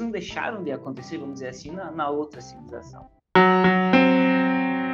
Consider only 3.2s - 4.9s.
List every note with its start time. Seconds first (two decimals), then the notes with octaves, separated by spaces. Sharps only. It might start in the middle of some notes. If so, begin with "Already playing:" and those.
3.35 F#3
3.64 F#3
3.93 C4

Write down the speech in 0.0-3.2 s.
não deixaram de acontecer, vamos dizer assim, na, na, outra civilização,